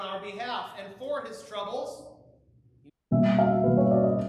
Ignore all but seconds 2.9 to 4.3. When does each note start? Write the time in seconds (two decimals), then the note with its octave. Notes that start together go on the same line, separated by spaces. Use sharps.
3.11 B2 G3 A#3 E5
3.39 F5
3.51 E5
3.64 B2 G3 A#3 B4
3.77 C#5
3.91 D5
4.03 D#5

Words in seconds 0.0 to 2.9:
our behalf. And for his troubles, he